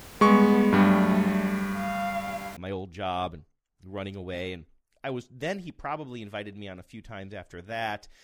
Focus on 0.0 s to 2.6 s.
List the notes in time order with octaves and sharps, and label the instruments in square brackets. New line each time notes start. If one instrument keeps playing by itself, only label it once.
[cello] G3 B3 [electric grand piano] G#3 C#6
[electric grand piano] G2 G3 [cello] F#3 A3
[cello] F5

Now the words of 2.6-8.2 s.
my old job and running away. And I was, then he probably invited me on a few times after that